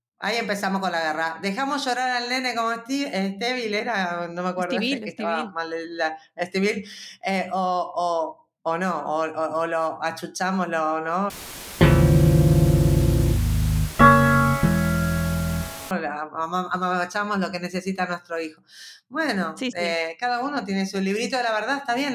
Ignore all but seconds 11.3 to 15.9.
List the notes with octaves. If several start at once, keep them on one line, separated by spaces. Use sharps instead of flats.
G#1 D#2 C#3 E3 F3
F1 C#3 A#3 C#4 E5
E1 E3 G#3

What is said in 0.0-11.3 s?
Ahí empezamos con la guerra. Dejamos llorar al nene como Steve, era, no me acuerdo, Stevie, que estaba mal la, eh, o, o, o, no, o, o, lo achuchamos, lo, ¿no?